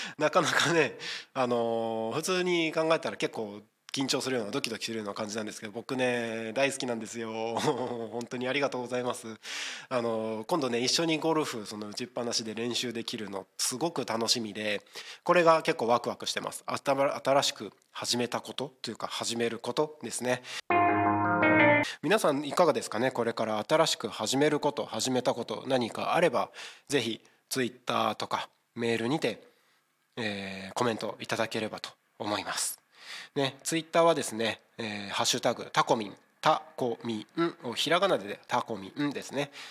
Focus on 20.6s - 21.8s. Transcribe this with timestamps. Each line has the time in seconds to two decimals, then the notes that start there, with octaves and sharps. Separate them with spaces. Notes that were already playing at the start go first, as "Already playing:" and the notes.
20.70 G#2 F4
20.88 G#2
21.06 G#2
21.24 F3
21.41 A#1 D#4
21.59 D4